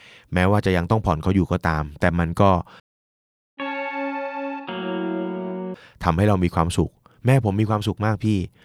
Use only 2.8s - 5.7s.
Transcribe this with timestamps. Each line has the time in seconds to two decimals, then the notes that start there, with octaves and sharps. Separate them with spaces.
3.60 C#4 C#5 A5
4.68 A2 F#3 A#3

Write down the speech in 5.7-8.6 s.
ทำให้เรามีความสุขแม่ผมมีความสุขมากพี่